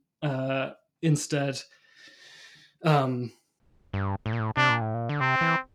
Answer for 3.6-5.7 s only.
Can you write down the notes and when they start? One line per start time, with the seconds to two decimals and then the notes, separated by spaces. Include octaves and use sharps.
3.93 G2
4.26 A2
4.33 A#2
4.39 A2
4.57 C3 D4
4.70 A#2
4.81 A2
4.94 A#2
5.09 D3
5.20 C3 C4
5.41 E3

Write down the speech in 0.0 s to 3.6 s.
uh, instead, um,